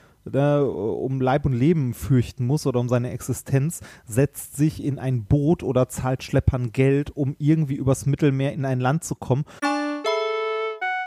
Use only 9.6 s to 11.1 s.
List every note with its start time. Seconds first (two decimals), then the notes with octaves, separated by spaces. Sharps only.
9.62 D4 G#5 C#6 A6
10.05 G#4 A4 E5 B5
10.82 F#5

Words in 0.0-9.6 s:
äh, um Leib und Leben fürchten muss oder um seine Existenz, setzt sich in ein Boot oder zahlt Schleppern Geld, um irgendwie übers Mittelmeer in ein Land zu kommen,